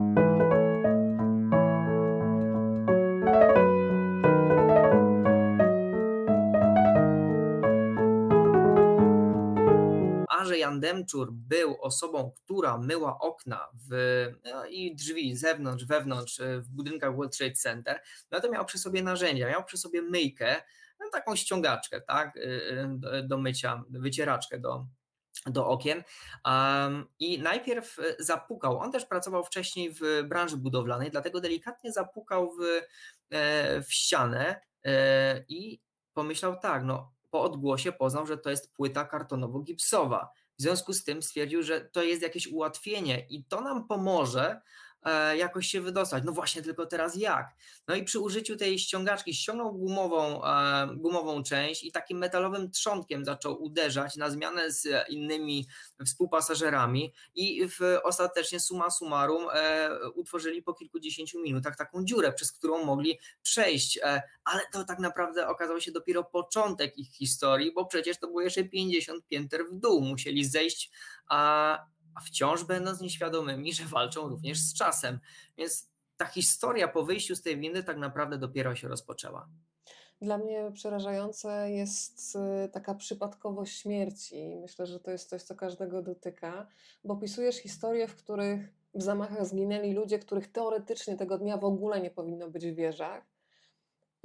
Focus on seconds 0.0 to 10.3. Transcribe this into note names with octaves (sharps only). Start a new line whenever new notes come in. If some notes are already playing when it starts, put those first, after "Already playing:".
Already playing: G#2
E3 B4
B4
A3 C#5
A2 D#5
A2
E3 C#5
A3
A2
A2
F#3 C#5
A3 F#5
E5
D#5
C#5
F#2 B4
F#2
D#3 B4
B4
A3 A4
E5
D#5
C#5
G#2 B4
G#2 C#5
F#3 D#5
A3
G#2 E5
D#5
G#2 E5
F#5
E5
D#3 D#5
A3
A2 C#5
A2 A4
E3 G#4
G#4
F#4
G#3
G#4
G#2 A4
G#2
A4
D#3 G#4
F#3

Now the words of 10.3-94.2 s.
A że Jan Demczur był osobą, która myła okna w, no i drzwi zewnątrz, wewnątrz e, w budynkach World Trade Center, no to miał przy sobie narzędzia, miał przy sobie myjkę, no, taką ściągaczkę, tak, do, do mycia, wycieraczkę do, do okien. Um, i najpierw zapukał, on też pracował wcześniej w branży budowlanej, dlatego delikatnie zapukał w, w ścianę i pomyślał tak, no po odgłosie poznał, że to jest płyta kartonowo-gipsowa. W związku z tym stwierdził, że to jest jakieś ułatwienie i to nam pomoże jakoś się wydostać. No właśnie, tylko teraz jak? No i przy użyciu tej ściągaczki ściągnął gumową, e, gumową część i takim metalowym trzątkiem zaczął uderzać na zmianę z innymi współpasażerami i w, ostatecznie summa summarum e, utworzyli po kilkudziesięciu minutach taką dziurę, przez którą mogli przejść, ale to tak naprawdę okazał się dopiero początek ich historii, bo przecież to było jeszcze 50 pięter w dół, musieli zejść a a wciąż będąc nieświadomymi, że walczą również z czasem. Więc ta historia po wyjściu z tej windy tak naprawdę dopiero się rozpoczęła. Dla mnie przerażające jest y, taka przypadkowość śmierci. Myślę, że to jest coś, co każdego dotyka, bo opisujesz historie, w których w zamachach zginęli ludzie, których teoretycznie tego dnia w ogóle nie powinno być w wieżach